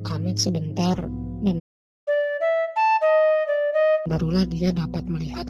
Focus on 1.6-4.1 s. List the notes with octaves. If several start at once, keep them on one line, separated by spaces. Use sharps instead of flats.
D5
E5
A5
D#5
D5
D#5